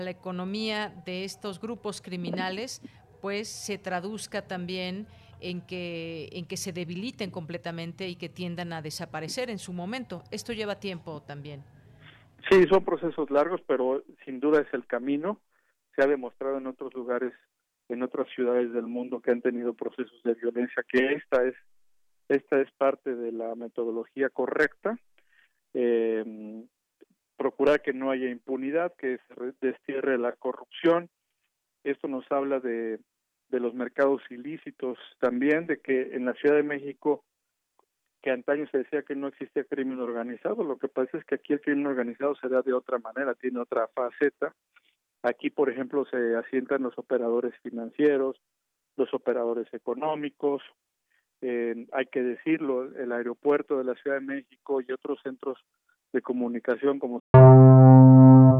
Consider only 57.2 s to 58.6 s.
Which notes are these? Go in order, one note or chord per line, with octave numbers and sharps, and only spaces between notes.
C3